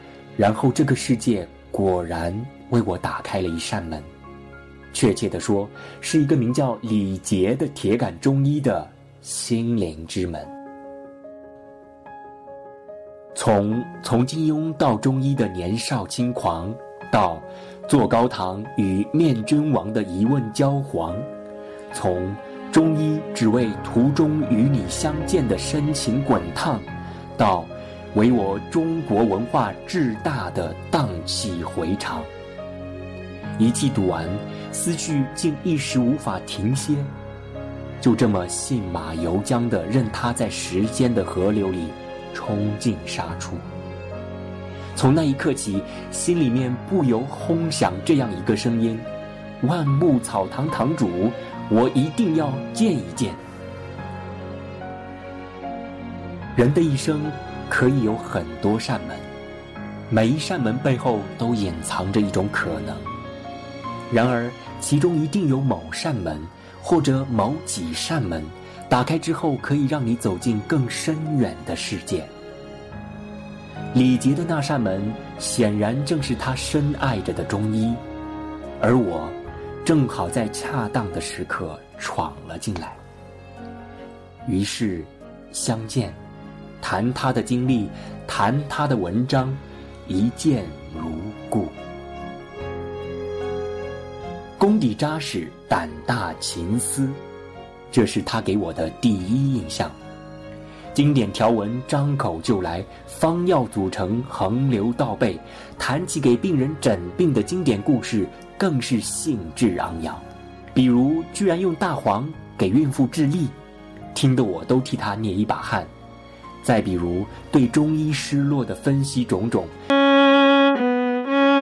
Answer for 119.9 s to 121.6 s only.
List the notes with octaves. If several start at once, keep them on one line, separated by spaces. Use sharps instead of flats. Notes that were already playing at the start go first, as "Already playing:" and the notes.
Already playing: C#4
B3
C#4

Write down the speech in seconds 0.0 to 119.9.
然后这个世界果然为我打开了一扇门。确切的说，是一个名叫李杰的铁杆中医的心灵之门。从从金庸到中医的年少轻狂，到坐高堂与面君王的一问交黄，从。中医只为途中与你相见的深情滚烫，到为我中国文化至大的荡气回肠。一气读完，思绪竟一时无法停歇，就这么信马由缰的任它在时间的河流里冲进杀出。从那一刻起，心里面不由轰响这样一个声音：万木草堂堂主。我一定要见一见。人的一生可以有很多扇门，每一扇门背后都隐藏着一种可能。然而，其中一定有某扇门，或者某几扇门，打开之后可以让你走进更深远的世界。李杰的那扇门，显然正是他深爱着的中医，而我。正好在恰当的时刻闯了进来，于是相见，谈他的经历，谈他的文章，一见如故。功底扎实，胆大勤思，这是他给我的第一印象。经典条文张口就来，方药组成横流倒背，谈起给病人诊病的经典故事，更是兴致昂扬。比如，居然用大黄给孕妇治痢，听得我都替他捏一把汗。再比如，对中医失落的分析种种，